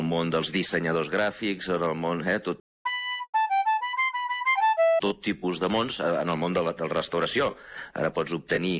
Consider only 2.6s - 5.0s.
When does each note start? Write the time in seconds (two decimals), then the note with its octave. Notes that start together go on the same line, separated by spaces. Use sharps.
2.85 B5
3.33 A5
3.49 G5
3.65 A5
3.81 B5
3.96 C6
4.13 B5
4.28 B5
4.45 C6
4.56 G5
4.60 A5
4.77 E5